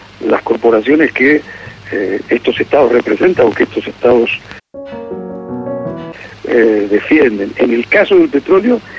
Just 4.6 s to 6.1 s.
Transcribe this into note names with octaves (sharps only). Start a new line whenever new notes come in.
C#4
A#3
F#3
C#4
B2
C#4
E3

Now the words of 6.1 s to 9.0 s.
eh, defienden. En el caso del petróleo,